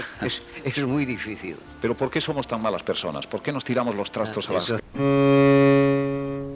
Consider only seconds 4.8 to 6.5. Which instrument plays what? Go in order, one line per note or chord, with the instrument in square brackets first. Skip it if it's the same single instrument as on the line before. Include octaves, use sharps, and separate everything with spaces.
[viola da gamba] C#3